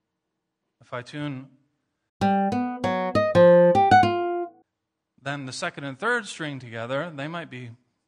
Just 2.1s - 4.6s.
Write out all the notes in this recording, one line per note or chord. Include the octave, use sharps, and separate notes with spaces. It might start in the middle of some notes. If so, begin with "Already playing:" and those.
G3
B3
F#3
D#5
F3
G4
F#5
F4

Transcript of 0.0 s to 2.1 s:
If I tune